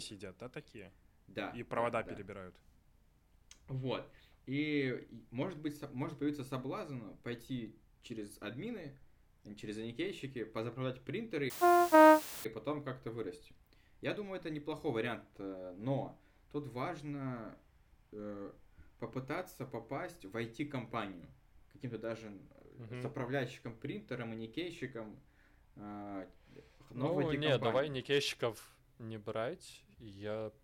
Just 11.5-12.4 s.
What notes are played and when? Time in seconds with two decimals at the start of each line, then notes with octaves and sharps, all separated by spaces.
11.62 F4
11.93 D#4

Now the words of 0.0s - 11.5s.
сидят, да, такие? Да. И провода да, перебирают. Вот. И может быть, может появиться соблазн пойти через админы, через аникейщики, позаправлять принтеры